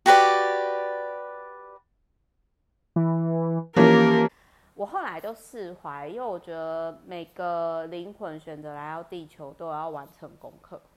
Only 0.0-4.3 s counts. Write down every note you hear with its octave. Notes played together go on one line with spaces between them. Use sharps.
F#4 G4 B4 D5
E3
E3 F3 A#3 C#4 G4 A#4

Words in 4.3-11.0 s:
我后来就释怀，因为我觉得每个灵魂选择来到地球都要完成功课。